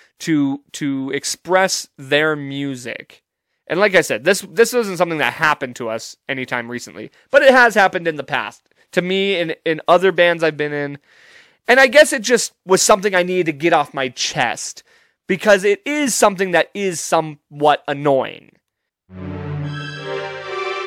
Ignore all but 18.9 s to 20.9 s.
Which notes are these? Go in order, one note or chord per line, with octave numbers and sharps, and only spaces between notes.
F#2 D3
E6 G6 G#6
G4 A#4 C5 D5
F#4 G4 D5 C6 D6 E6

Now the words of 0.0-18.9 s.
to to express their music. And like I said, this this isn't something that happened to us anytime recently, but it has happened in the past. To me in in other bands I've been in. And I guess it just was something I needed to get off my chest because it is something that is somewhat annoying